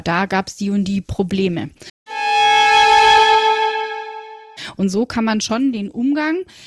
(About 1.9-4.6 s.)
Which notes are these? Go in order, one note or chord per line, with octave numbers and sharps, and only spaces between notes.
A4 G#5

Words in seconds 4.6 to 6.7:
Und so kann man schon den Umgang